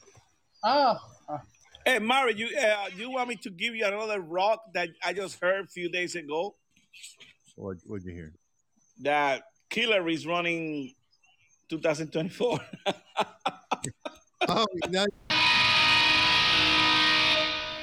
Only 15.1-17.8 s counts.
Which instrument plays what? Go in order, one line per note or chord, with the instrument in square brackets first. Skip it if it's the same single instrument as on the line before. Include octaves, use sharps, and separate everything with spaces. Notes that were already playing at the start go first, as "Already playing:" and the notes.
[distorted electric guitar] D#4 B4